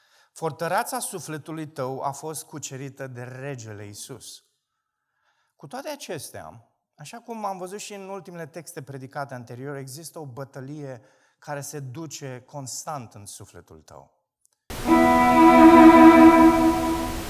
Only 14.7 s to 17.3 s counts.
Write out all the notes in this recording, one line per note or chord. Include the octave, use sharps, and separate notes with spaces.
B3 E4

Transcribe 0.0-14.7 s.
Fortăreața sufletului tău a fost cucerită de regele Isus. Cu toate acestea, așa cum am văzut și în ultimele texte predicate anterior, există o bătălie care se duce constant în sufletul tău.